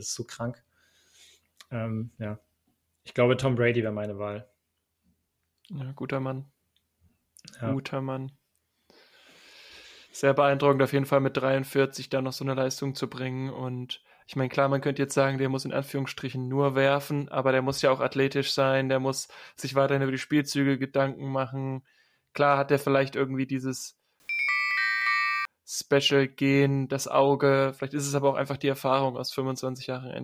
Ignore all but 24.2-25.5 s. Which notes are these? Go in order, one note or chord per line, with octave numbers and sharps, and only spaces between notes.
D7
C#7
D6 B6
B6
G6 A#6
B6
D6 A#6 C#7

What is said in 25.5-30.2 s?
Special Gen, das Auge, vielleicht ist es aber auch einfach die Erfahrung aus 25 Jahren